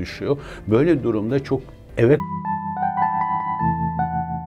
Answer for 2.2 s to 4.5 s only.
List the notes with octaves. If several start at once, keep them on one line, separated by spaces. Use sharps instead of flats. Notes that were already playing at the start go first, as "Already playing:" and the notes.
Already playing: F#2 E3 G3 B5
A5
F#5
G5
B5
A5
B5
B5
E2 C3 E3 A3 A5
F#5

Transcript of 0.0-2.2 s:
düşüyor. Böyle durumda çok eve